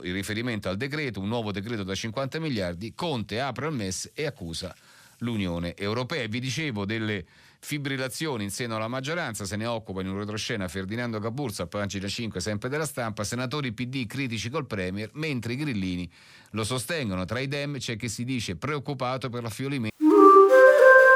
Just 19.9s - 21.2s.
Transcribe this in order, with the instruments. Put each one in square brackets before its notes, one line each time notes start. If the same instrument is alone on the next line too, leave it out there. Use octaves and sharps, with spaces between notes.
[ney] D#4
G#4
G4
C5
D5
A#4
C5
C5